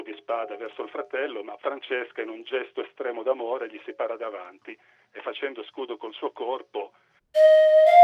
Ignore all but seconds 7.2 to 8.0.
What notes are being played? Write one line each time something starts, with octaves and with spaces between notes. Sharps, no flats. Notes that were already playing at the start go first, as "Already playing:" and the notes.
D#5
F5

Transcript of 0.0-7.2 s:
di spada verso il fratello, ma Francesca in un gesto estremo d'amore gli si para davanti e facendo scudo col suo corpo,